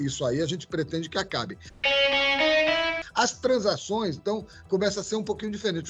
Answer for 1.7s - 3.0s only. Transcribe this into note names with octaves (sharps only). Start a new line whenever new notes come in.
C#4
C#4
D#4
E4